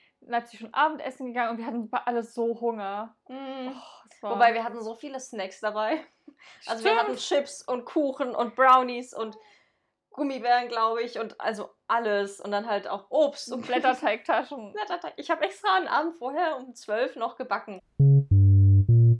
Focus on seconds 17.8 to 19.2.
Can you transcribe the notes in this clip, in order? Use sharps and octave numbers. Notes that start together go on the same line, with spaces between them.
C#3
G2
A#2